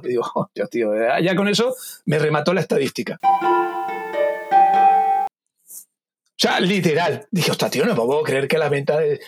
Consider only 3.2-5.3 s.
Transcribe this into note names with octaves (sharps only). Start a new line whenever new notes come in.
G5 B5
F4 A4 G5 B5
A4
A4 D5 D#5
G4 G#5
G4 A4 G#5